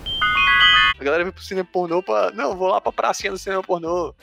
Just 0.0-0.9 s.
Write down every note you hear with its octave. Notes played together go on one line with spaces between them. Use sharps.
G7
D#6 F#6 C7
C#6 D#7 G7
C#6 G#6 B6 D#7
D#6 B6 F#7 G7
D#6 F#6 A6 C7